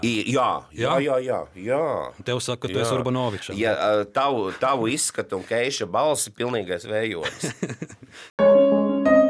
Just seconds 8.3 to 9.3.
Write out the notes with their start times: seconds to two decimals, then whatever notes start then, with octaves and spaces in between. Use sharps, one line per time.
8.39 G#3 C#5
8.55 C#4
8.72 G#3
8.90 C#4
9.05 C4 D#5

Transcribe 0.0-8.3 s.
Jā, jā, jā. jā, jā. Tev saka, ka tu esi Urbanovičs. Ja, ā, tavu, tavu izskatu un keiša balsi pilnīgais vējonis.